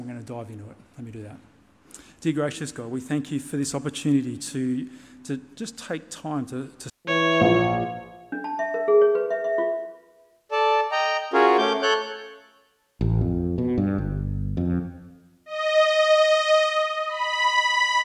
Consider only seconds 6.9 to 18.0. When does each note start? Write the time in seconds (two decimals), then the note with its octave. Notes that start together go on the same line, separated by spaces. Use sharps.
7.07 E3 C#5
7.41 A#1
8.32 D4
8.44 A5
8.59 E5
8.74 A#4
8.88 G#4
9.01 C#5
9.15 B4
9.30 E5
9.44 E5
9.58 F4
10.51 A4 D5 A5
10.92 D#5 G5 A#5
11.33 C#4 F4 F#4 G#4 A#4 C#5
11.58 A3 C#4 D6 G6
11.82 A4 C#5 F#6 G6
13.01 A1
13.21 F2
13.58 B2
13.78 G2
13.98 G1
14.57 F2
15.46 D#5
17.08 B5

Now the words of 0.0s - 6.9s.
we're going to dive into it. Let me do that. Dear gracious God, we thank you for this opportunity to, to just take time to, to